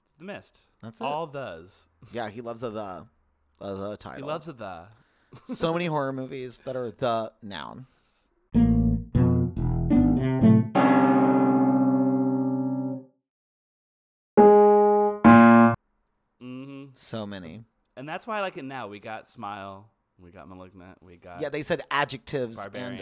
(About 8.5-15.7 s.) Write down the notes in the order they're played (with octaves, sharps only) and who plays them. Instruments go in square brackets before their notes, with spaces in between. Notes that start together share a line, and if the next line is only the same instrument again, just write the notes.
[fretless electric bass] A1 A#3
F2 B2
E1
G#1 B3 D4
C3
A2 C3 F#3 A3
[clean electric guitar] C3 G3 C#4 D4 G4
[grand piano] G#3
A#2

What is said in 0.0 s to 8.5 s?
The Mist. That's it. all those. Yeah, he loves the the, uh, the He title. loves the. so many horror movies that are the noun.